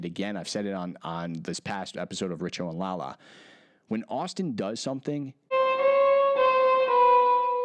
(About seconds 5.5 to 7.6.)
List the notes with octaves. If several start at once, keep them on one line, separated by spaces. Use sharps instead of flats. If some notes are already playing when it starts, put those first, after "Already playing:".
Already playing: C5
C#5
C5
B4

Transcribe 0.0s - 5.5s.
it again. I've said it on on this past episode of Richo and Lala. When Austin does something,